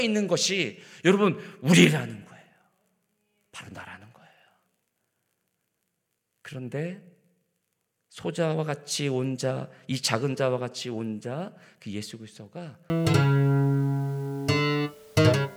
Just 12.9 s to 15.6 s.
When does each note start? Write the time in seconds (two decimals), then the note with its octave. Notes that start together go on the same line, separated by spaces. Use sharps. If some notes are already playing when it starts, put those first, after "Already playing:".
Already playing: E3
13.07 D3
13.14 C#3
14.48 D3
15.17 D#3
15.25 B2
15.34 C#3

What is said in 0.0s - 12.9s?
있는 것이 여러분 우리라는 거예요. 바로 거예요. 그런데 소자와 같이 온 자, 이 작은 자와 같이 온 자, 그 예수 그리스도가